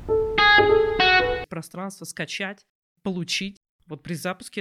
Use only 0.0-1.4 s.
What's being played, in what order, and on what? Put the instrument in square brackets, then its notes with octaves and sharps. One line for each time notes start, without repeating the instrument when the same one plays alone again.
[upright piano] A4
[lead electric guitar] G#4
[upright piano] G#4
A4
[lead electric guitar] F#4
[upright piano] B4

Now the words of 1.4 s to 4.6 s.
пространства скачать, получить. Вот при запуске